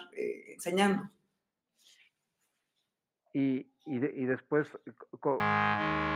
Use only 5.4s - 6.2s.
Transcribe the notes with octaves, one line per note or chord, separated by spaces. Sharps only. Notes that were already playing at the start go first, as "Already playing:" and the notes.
Already playing: G#2 D#3 G#3
D#2 D#3 G#3